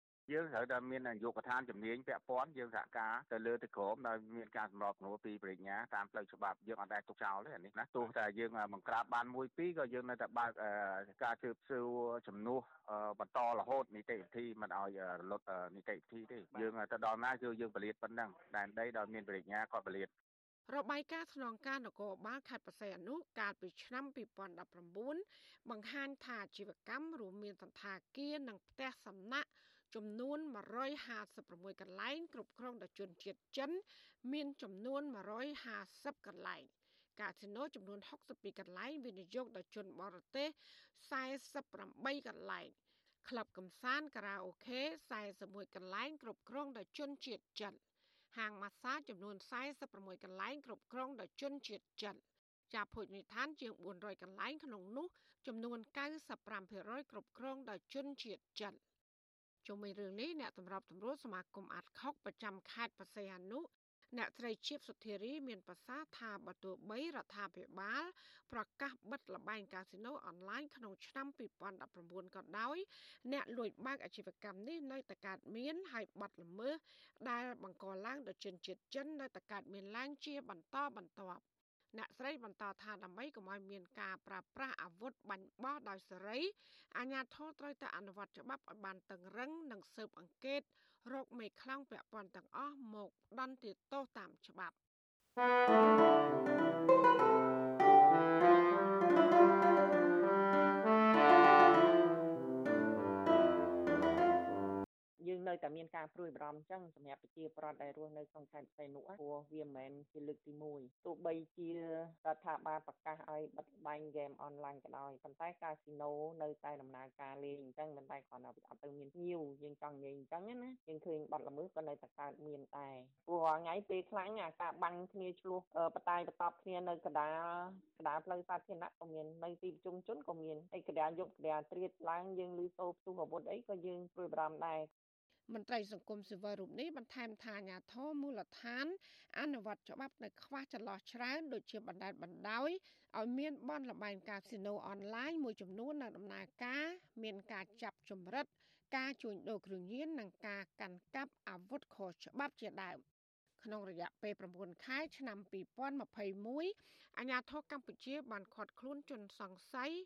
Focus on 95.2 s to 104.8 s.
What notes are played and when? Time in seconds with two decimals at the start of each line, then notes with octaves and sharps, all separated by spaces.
95.37 B3
95.67 A3 E4
95.83 D4
95.97 D3 E4
96.28 C3
96.46 D4
96.58 E3 E4
96.89 C5
97.04 B4
97.19 C3 A4
97.80 D3 G4
98.10 E3
98.41 F3 F4
98.71 G3
99.01 F3 F4
99.10 D4
99.16 E4
99.32 G3 F4
99.62 F4
99.77 D4
99.92 F3 D4
100.23 G3
100.53 D4
100.83 A3
101.14 D3 E4
101.29 F4
101.44 G4
101.60 F4
101.74 F3 E4
102.05 E3
102.36 C3
102.66 A2 D4
102.96 G2
103.26 F2 E4
103.57 F2
103.87 E2 D4
104.02 E4
104.17 F2 F4
104.48 G2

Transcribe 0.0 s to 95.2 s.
យើងត្រូវតែមាននាយកដ្ឋានជំនាញពាក់ព័ន្ធយើងសហការទៅលើទៅក្រមដោយមានការសម្របសម្រួលពីបរិញ្ញាតាមផ្លូវច្បាប់យើងអត់ដែលទុកចោលទេអានេះណាទោះតែយើងបង្ក្រាបបានមួយពីរក៏យើងនៅតែបើកការជឿស៊ូជំនួសបន្តរហូតនីតិវិធីមិនឲ្យរលត់នីតិវិធីទេយើងទៅដល់ណាគឺយើងបលិតប៉ុណ្ណឹងដែនដីដោយមានបរិញ្ញាក៏បលិតរបាយការណ៍ស្នងការនគរបាលខេត្តបរសៃអនុកាលពីឆ្នាំ 2019បង្ហាញថាអាជីវកម្មរួមមានសន្តាគារនិងផ្ទះសំណាក់ ចំនួន 156កន្លែងគ្រប់គ្រងដោយជនជាតិចិន មានចំនួន 150កន្លែង កាស៊ីណូចំនួន62កន្លែងវិនិយោគដោយជនបរទេស 48កន្លែង ក្លឹបកំសាន្តការ៉ាអូខេ 41កន្លែងគ្រប់គ្រងដោយជនជាតិចិន ហាងម៉ាស្សាចំនួន 46កន្លែងគ្រប់គ្រងដោយជនជាតិចិន ចាប់ភោជនីយដ្ឋានជាង400កន្លែងក្នុងនោះ ចំនួន 95%គ្រប់គ្រងដោយជនជាតិចិន ជុំវិញរឿងនេះអ្នកតម្របតម្រួតសមាគមអាត់ខុកប្រចាំខេត្តបរសៃអនុអ្នកត្រីជីពសុធារីមានប្រសាសន៍ថាបើទោះបីរដ្ឋាភិបាលប្រកាសបិទលបែងកាស៊ីណូអនឡាញក្នុងឆ្នាំ 2019ក៏ដោយ អ្នកលួចបើកអាជីវកម្មនេះនៅតែកើតមានហើយបាត់ល្មើសដែលបង្កឡើងដោយជនជាតិចិននៅតែកើតមានឡើងជាបន្តបន្ទាប់អ្នកស្រីបន្តថាដើម្បីកុំឲ្យមានការប្រើប្រាស់អាវុធបាញ់បោះដោយសេរីអាជ្ញាធរត្រូវតែអនុវត្តច្បាប់ឲ្យបានតឹងរឹងនិងស៊ើបអង្កេតរកមេខ្លាំងពាក់ព័ន្ធទាំងអស់មកដន្ទាទោសតាមច្បាប់